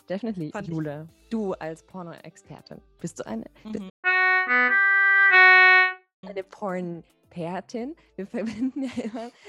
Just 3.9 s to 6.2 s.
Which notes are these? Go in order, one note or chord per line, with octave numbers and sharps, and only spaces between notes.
F#4
B3
G4
F#4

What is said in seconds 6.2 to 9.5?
du eine Pornpertin? Wir verbinden ja immer